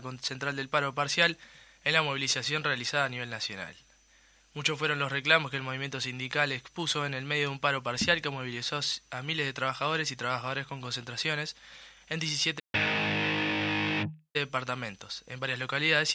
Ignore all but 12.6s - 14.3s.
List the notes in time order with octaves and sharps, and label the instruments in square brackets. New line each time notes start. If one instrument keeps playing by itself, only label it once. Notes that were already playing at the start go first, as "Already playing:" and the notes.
[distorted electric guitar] G#2 D#3